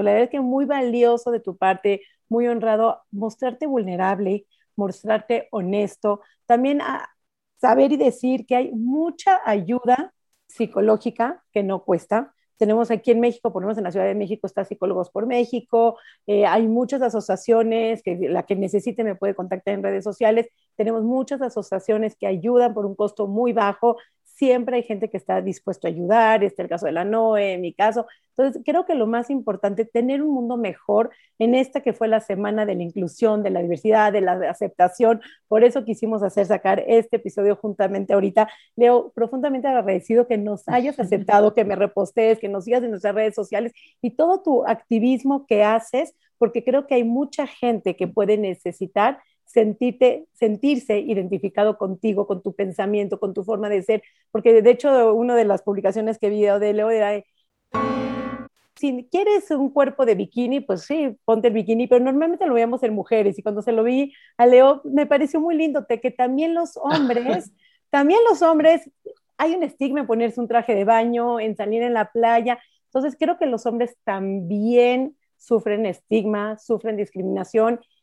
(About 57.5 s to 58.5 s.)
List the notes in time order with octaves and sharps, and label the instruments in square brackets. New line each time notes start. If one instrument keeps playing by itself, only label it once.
[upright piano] B1 C#6 [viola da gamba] A#2 C#4 [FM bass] A3 [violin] C4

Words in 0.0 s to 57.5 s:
La verdad es que muy valioso de tu parte, muy honrado, mostrarte vulnerable, mostrarte honesto, también a saber y decir que hay mucha ayuda psicológica que no cuesta, tenemos aquí en México, por lo menos en la Ciudad de México está Psicólogos por México, eh, hay muchas asociaciones, que la que necesite me puede contactar en redes sociales, tenemos muchas asociaciones que ayudan por un costo muy bajo, siempre hay gente que está dispuesto a ayudar, este es el caso de la NOE, en mi caso. Entonces, creo que lo más importante, tener un mundo mejor en esta que fue la semana de la inclusión, de la diversidad, de la aceptación. Por eso quisimos hacer sacar este episodio juntamente ahorita. Leo, profundamente agradecido que nos hayas aceptado, que me repostees, que nos sigas en nuestras redes sociales y todo tu activismo que haces, porque creo que hay mucha gente que puede necesitar sentirte, sentirse identificado contigo, con tu pensamiento, con tu forma de ser, porque de hecho una de las publicaciones que vi de Leo era,